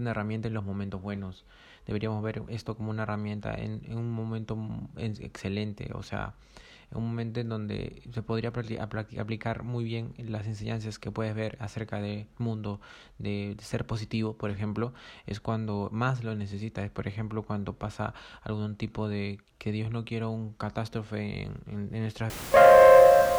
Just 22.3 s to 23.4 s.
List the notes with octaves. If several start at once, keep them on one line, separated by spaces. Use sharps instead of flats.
C5 C#5 D#5 F5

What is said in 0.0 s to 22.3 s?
una herramienta en los momentos buenos. Deberíamos ver esto como una herramienta en, en un momento excelente, o sea, en un momento en donde se podría aplicar muy bien las enseñanzas que puedes ver acerca del mundo de ser positivo, por ejemplo, es cuando más lo necesitas, por ejemplo, cuando pasa algún tipo de que Dios no quiera un catástrofe en, en nuestras